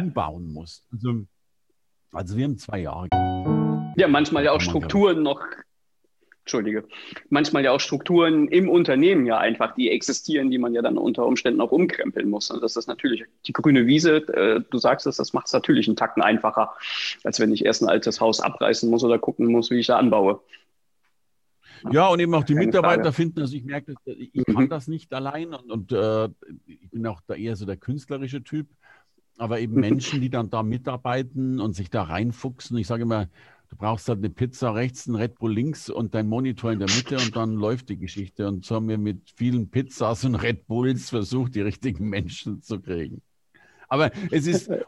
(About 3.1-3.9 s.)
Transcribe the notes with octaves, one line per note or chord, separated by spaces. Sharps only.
F#2 F#5
D#3 A3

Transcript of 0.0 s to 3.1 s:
umbauen musst. Also Also wir haben zwei Jahre.